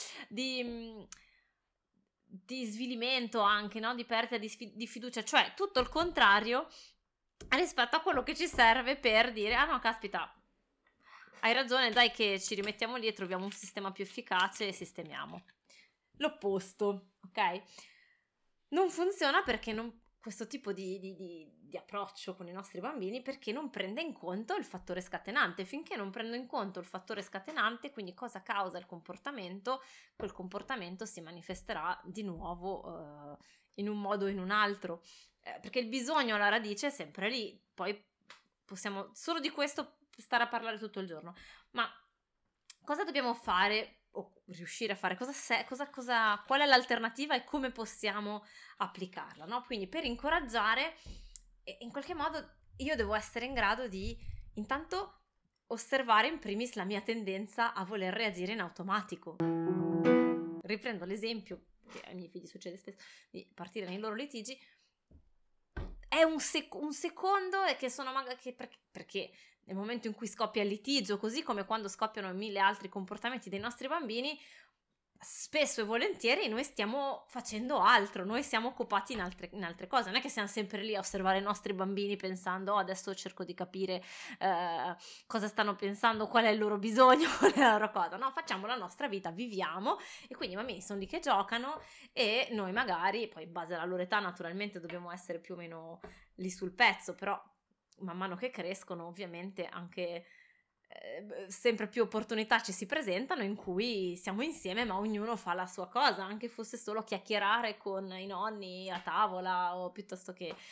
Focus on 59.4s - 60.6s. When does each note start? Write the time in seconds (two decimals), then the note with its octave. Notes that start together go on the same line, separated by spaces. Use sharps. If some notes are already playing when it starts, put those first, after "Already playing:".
Already playing: E3
59.67 F#3
59.79 E3
59.92 E3
60.04 E3 B3 E4 B4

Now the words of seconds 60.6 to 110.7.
Riprendo l'esempio che ai miei figli succede spesso di partire nei loro litigi. È un, sec- un secondo e che sono magari perché, perché nel momento in cui scoppia il litigio, così come quando scoppiano mille altri comportamenti dei nostri bambini, spesso e volentieri noi stiamo facendo altro, noi siamo occupati in altre, in altre, cose, non è che siamo sempre lì a osservare i nostri bambini pensando oh, adesso cerco di capire eh, cosa stanno pensando, qual è il loro bisogno, qual è la loro cosa, no, facciamo la nostra vita, viviamo e quindi i bambini sono lì che giocano e noi magari, poi in base alla loro età naturalmente dobbiamo essere più o meno lì sul pezzo, però man mano che crescono ovviamente anche eh, sempre più opportunità ci si presentano in cui siamo insieme ma ognuno fa la sua cosa, anche fosse solo chiacchierare con i nonni a tavola o piuttosto che